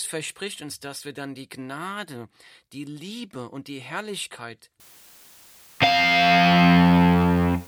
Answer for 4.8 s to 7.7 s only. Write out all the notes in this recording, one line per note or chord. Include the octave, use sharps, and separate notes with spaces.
F2 F5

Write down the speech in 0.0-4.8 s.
verspricht uns, dass wir dann die Gnade, die Liebe und die Herrlichkeit